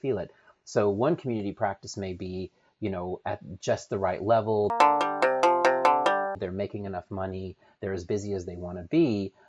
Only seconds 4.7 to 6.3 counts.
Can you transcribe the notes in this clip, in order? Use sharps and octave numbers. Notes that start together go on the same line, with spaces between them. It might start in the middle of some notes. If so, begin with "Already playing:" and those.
Already playing: A#3
D3
G3
C3
F3
C3
D3
G3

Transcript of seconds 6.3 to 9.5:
They're making enough money. They're as busy as they want to be.